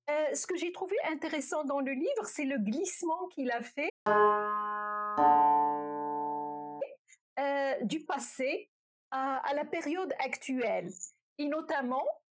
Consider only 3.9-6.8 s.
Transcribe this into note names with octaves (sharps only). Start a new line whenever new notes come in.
G#3
D3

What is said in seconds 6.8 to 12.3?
euh, du passé à, la période actuelle. Et notamment,